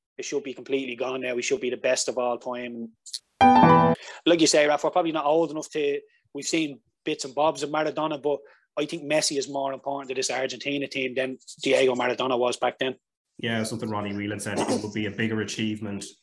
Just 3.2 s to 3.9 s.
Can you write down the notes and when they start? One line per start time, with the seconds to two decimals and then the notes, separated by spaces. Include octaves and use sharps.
3.41 B3 G5
3.56 A5
3.63 E3
3.69 B5